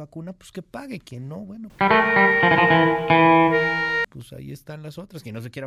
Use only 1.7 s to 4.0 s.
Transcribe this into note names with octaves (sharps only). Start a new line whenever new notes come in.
G3
A3 A#4
G3
F3
E3
F3
E3
E3
A#4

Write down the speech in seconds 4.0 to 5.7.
pues ahí están las otras. Quien no se quiera